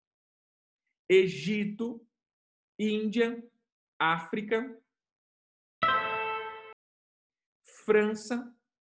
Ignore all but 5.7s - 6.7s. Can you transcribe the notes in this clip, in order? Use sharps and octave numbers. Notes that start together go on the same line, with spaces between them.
E5
C5
A4